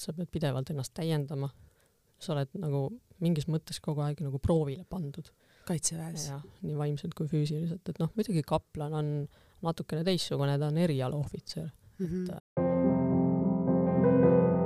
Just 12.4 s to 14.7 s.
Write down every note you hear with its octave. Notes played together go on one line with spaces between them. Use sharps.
F2 C4
C3 G3
F2
C3 G3
F2 C4
C4
C3 G3
B4
F2 B4
C3